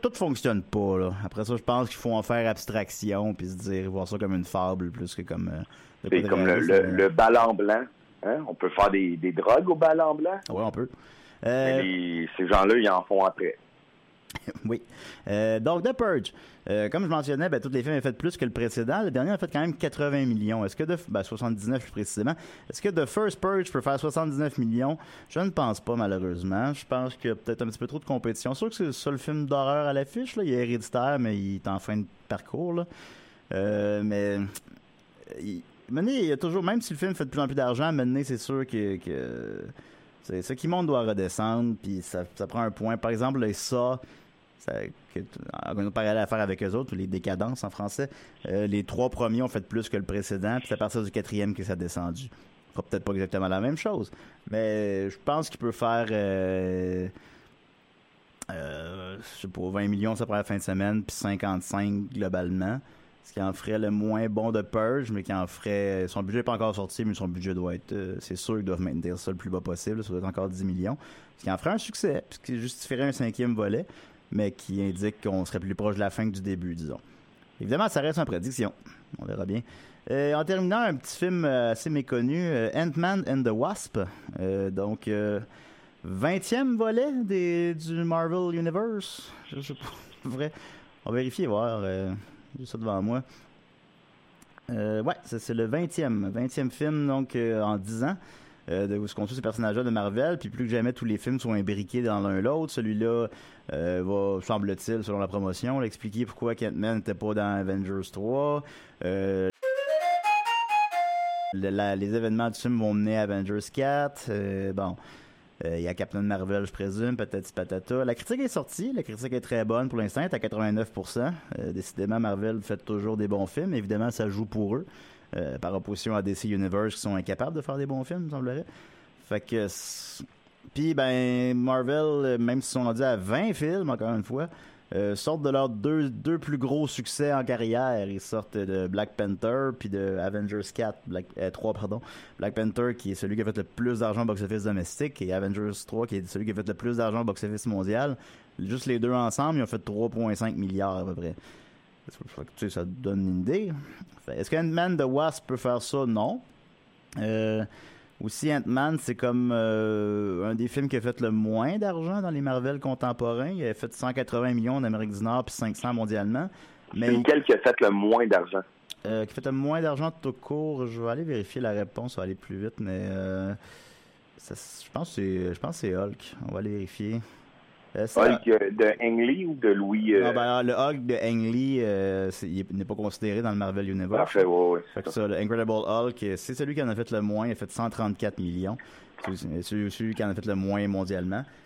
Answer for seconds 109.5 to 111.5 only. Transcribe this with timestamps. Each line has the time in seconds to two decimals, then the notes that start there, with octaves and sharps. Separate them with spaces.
109.63 C5
109.76 C#5
109.88 D#5
110.00 F5
110.24 G#5
110.45 A#5
110.69 G#5
110.91 F5